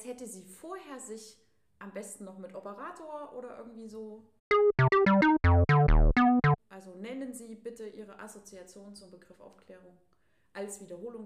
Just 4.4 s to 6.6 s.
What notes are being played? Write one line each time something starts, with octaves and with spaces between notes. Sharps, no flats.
G#4
C3
G4
G3
D#4
F2
D3
D#1
B3
D3